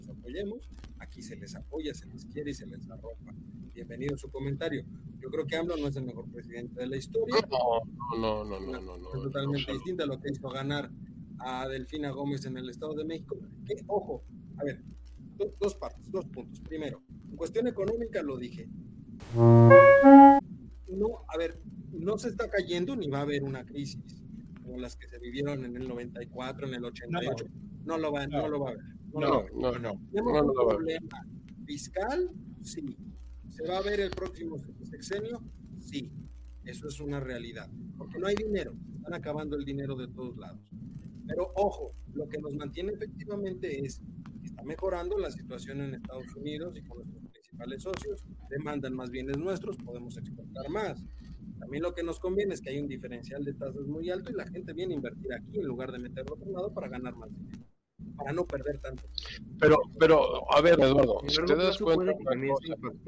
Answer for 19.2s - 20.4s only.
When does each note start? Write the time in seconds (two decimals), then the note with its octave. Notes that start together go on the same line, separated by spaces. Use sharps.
19.32 A#2
19.70 C#5
20.04 C#4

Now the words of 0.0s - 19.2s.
nos apoyemos. Aquí se les apoya, se les quiere y se les arropa. Bienvenido a su comentario. Yo creo que AMLO no es el mejor presidente de la historia. No, no, no, no, no. no, es totalmente distinta a lo que hizo ganar a Delfina Gómez en el Estado de México. Que, ojo, a ver, dos partes, dos puntos. Primero, en cuestión económica lo dije.